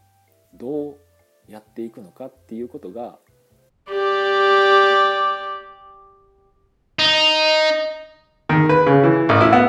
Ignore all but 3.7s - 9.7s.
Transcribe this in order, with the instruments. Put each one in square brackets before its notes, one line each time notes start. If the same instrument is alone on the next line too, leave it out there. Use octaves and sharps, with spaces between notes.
[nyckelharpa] G4 D5
[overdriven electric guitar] D#4
[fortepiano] D#3
B4
C#3
E3
A1
E4
B3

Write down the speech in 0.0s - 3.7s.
どうやっていくのかっていうことが